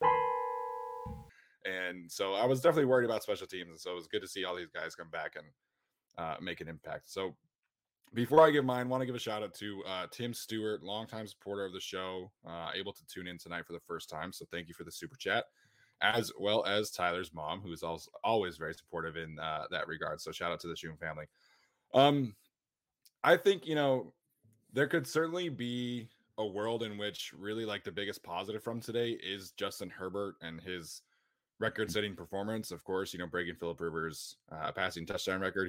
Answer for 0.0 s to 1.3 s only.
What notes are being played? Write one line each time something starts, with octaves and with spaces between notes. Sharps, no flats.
A#4 B4 G#5 A5 B5 C6